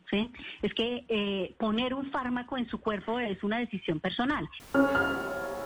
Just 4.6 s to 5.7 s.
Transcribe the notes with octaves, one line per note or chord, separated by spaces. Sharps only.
C#4 F6
F6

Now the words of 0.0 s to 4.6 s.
¿Sí? Es que eh, poner un fármaco en su cuerpo es una decisión personal.